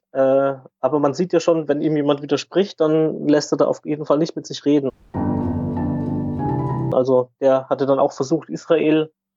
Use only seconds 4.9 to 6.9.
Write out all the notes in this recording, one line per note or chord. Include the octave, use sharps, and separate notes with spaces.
G1 F2 D3 A#5
G1 F2 D3
G1 F2 D3 A5
G1 F2 D3
D2 C3 E3 G3 G#5
A5
B5
C3 E3 G3 A#5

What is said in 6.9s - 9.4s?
Also der hatte dann auch versucht, Israel